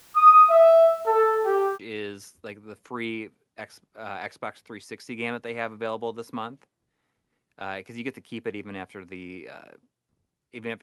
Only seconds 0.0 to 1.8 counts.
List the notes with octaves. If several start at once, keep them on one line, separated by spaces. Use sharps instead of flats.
D#6
E5
A4
G4